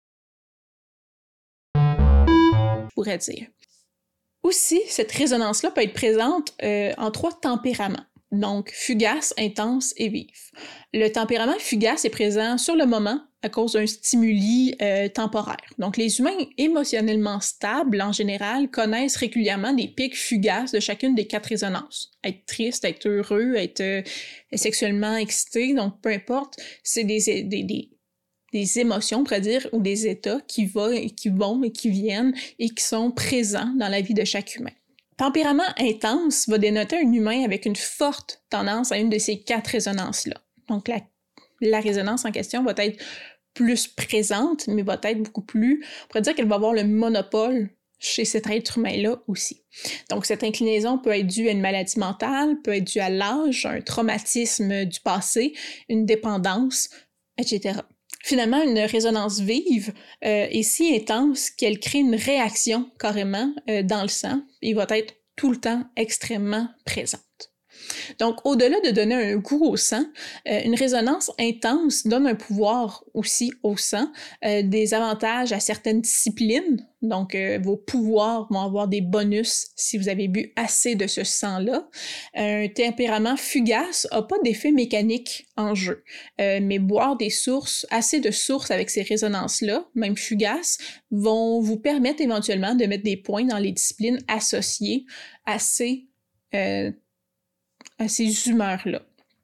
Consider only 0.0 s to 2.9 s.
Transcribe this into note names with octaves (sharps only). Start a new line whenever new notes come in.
D3
C#2
E4
A2